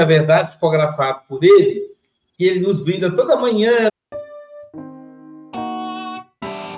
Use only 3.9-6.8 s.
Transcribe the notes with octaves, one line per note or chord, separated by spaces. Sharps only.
D5
D#3 C4
A#3 D#4 F#4
E2 G3 D4 E5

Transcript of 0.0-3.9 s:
verdade, psicografado por ele, que ele nos brinda toda manhã.